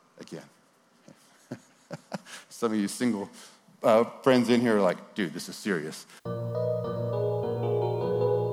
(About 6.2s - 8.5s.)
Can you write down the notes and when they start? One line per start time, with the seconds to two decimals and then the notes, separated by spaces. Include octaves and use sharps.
6.25 A#2 F3 A#4 D5
6.55 B4 D#5
6.84 A#2 F3 A#4 D5
7.13 G#4 B4
7.43 A#2 F3 F#4 A#4
7.63 F4 G#4
7.81 F#4 A#4
8.01 A#2 F3 G#4 B4
8.21 G#4 B4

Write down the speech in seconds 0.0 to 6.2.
again. Some of you single uh, friends in here are like, dude, this is serious.